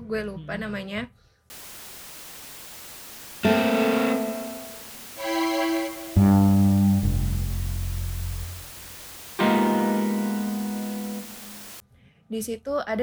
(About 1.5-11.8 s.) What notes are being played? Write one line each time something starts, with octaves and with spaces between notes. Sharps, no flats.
A3 A#3 C4
E4 C#5 G5 B5 C7
G2
F1
G#3 A#3 B3 D#4 F4 G4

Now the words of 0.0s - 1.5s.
gue lupa Hmm. namanya